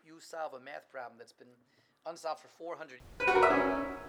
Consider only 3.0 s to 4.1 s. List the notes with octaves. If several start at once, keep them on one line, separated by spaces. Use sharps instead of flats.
B4
F#4
A#4
E5
C#4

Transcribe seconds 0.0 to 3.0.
you solve a math problem that's been unsolved for 400